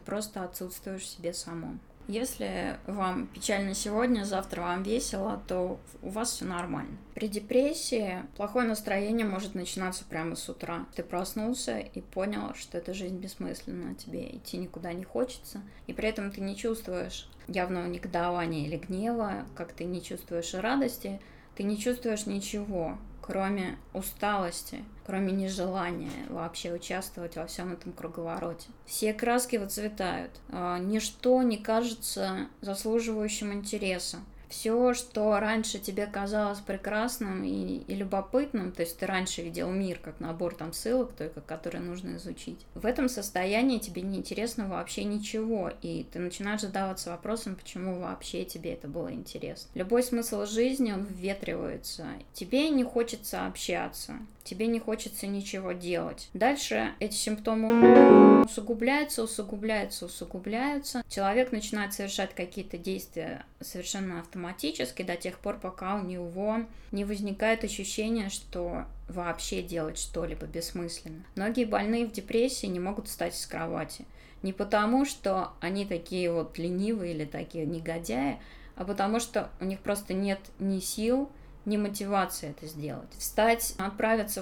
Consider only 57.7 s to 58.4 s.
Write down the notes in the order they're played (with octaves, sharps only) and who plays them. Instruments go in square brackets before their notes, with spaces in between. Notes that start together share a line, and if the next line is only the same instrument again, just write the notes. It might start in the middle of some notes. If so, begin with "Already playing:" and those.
Already playing: [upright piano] A#3
[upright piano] B3 [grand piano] F#4
[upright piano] C#4
[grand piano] G#3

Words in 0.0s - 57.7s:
просто отсутствуешь себе самом. Если вам печально сегодня, завтра вам весело, то у вас все нормально. При депрессии плохое настроение может начинаться прямо с утра. Ты проснулся и понял, что эта жизнь бессмысленна, тебе идти никуда не хочется, и при этом ты не чувствуешь явного негодования или гнева, как ты не чувствуешь радости, ты не чувствуешь ничего кроме усталости, кроме нежелания вообще участвовать во всем этом круговороте. Все краски выцветают. А, ничто не кажется заслуживающим интереса все, что раньше тебе казалось прекрасным и, и любопытным, то есть ты раньше видел мир как набор там ссылок, только которые нужно изучить, в этом состоянии тебе не интересно вообще ничего, и ты начинаешь задаваться вопросом, почему вообще тебе это было интересно. Любой смысл жизни, он вветривается. Тебе не хочется общаться, тебе не хочется ничего делать. Дальше эти симптомы